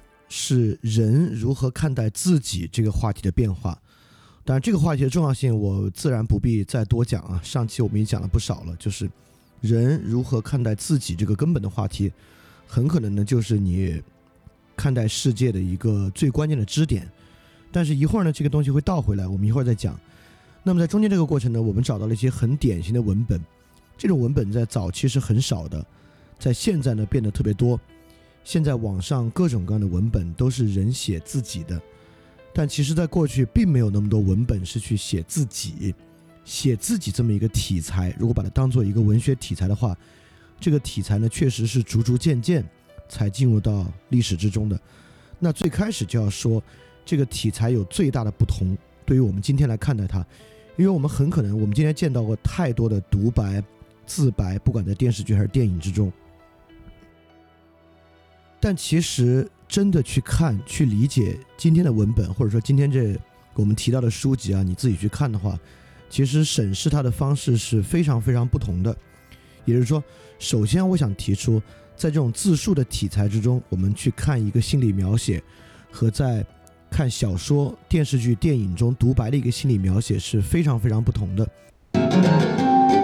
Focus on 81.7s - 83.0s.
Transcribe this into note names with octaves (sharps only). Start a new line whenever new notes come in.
C3 D#3 A#3 F#4 G#4 E5
D3 D#3 F#3 G#3 B3 F4
D#3 G#3 A#4 C5 A5
A#3 B3 F#4 G4 A4
C4 F#4 G5
D4 G4 A4 G5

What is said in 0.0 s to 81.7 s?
是人如何看待自己这个话题的变化，当然这个话题的重要性我自然不必再多讲啊。上期我们也讲了不少了，就是人如何看待自己这个根本的话题，很可能呢就是你看待世界的一个最关键的支点。但是一会儿呢这个东西会倒回来，我们一会儿再讲。那么在中间这个过程呢，我们找到了一些很典型的文本，这种文本在早期是很少的，在现在呢变得特别多。现在网上各种各样的文本都是人写自己的，但其实，在过去并没有那么多文本是去写自己、写自己这么一个题材。如果把它当做一个文学题材的话，这个题材呢，确实是逐逐渐渐才进入到历史之中的。那最开始就要说，这个题材有最大的不同，对于我们今天来看待它，因为我们很可能我们今天见到过太多的独白、自白，不管在电视剧还是电影之中。但其实真的去看、去理解今天的文本，或者说今天这我们提到的书籍啊，你自己去看的话，其实审视它的方式是非常非常不同的。也就是说，首先我想提出，在这种自述的题材之中，我们去看一个心理描写，和在看小说、电视剧、电影中独白的一个心理描写是非常非常不同的。